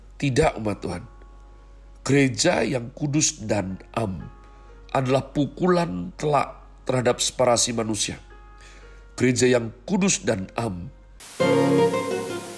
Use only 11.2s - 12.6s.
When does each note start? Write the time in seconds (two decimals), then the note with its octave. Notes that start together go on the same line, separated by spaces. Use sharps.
11.40 C#3 F3 A#3 C#4 C5
11.52 A#4
11.66 G#4
11.78 A#4
11.93 C5
12.11 F#4
12.30 F4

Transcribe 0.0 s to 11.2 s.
Tidak umat Tuhan. Gereja yang kudus dan am adalah pukulan telak terhadap separasi manusia Gereja yang kudus dan am